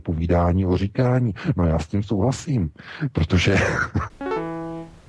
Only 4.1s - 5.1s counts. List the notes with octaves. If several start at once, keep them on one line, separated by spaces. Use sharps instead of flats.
C#4
F#4
A4
E3